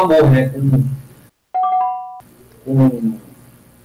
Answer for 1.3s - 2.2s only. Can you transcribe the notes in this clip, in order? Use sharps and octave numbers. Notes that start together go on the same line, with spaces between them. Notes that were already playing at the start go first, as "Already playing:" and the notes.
F#5
D6
F#5
B5